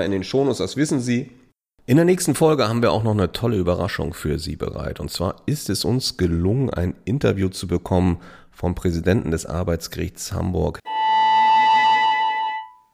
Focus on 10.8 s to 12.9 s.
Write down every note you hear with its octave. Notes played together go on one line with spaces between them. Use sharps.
A5 B5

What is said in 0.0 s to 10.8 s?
in den Shownotes, das wissen Sie. In der nächsten Folge haben wir auch noch eine tolle Überraschung für Sie bereit. Und zwar ist es uns gelungen, ein Interview zu bekommen vom Präsidenten des Arbeitsgerichts Hamburg,